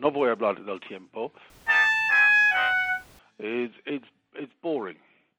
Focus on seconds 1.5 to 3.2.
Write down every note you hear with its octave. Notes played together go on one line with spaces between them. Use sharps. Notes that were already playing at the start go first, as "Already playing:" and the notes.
A#3 D#4 G4 A5
C4 E4 G4 G#5
G3 C4 D#4 F#5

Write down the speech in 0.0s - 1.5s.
No voy a hablar del tiempo.